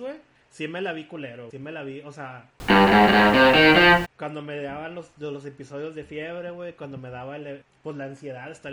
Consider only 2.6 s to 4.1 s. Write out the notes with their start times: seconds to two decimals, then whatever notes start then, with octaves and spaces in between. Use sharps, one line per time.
2.70 G2
2.87 G2
2.92 G#2
3.08 G2
3.13 G#2
3.34 C3
3.55 D#3
3.76 F3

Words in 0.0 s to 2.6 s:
güey, sí me la vi culero. Sí me la vi, o sea,